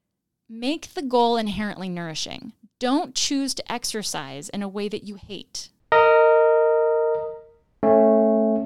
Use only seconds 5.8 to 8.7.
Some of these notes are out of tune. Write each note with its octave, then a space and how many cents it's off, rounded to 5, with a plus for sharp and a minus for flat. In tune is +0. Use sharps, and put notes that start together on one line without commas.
A#4 -15 D#5 +0
A3 +0 C#4 -20